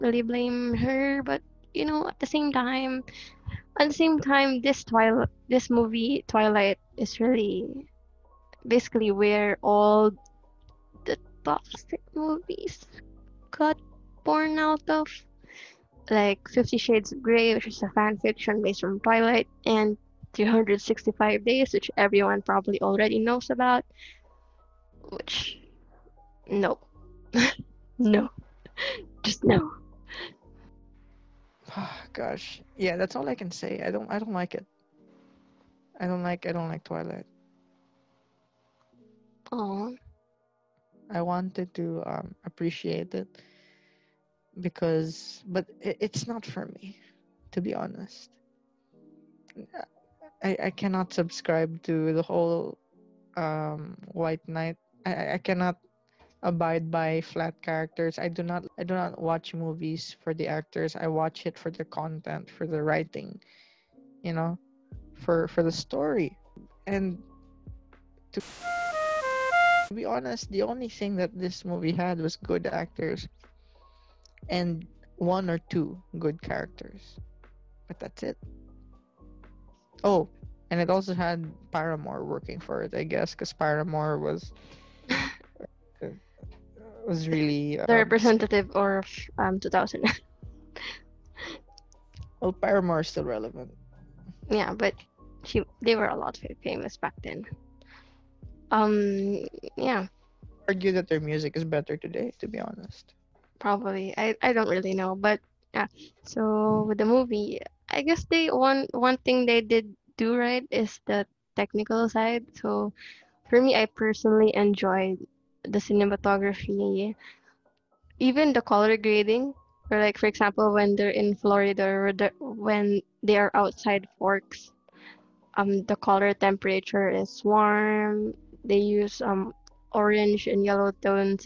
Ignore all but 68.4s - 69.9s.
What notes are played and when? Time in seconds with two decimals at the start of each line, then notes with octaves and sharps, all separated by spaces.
68.63 F5
68.92 D#5
69.22 C5
69.51 F5